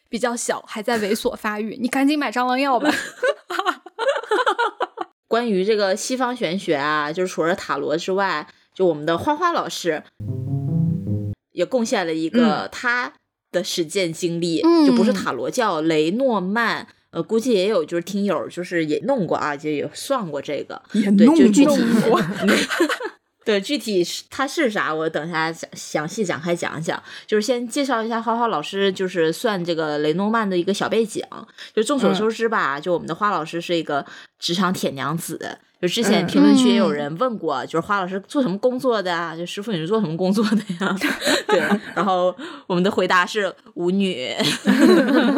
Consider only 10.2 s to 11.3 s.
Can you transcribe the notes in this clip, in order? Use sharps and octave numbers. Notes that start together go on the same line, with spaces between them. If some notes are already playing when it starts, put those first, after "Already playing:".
Already playing: G#2
C3
C#3
E3
G2
G#2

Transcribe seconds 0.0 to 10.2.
比较小，还在猥琐发育，你赶紧买蟑螂药吧。关于这个西方玄学啊，就是除了塔罗之外，就我们的花花老师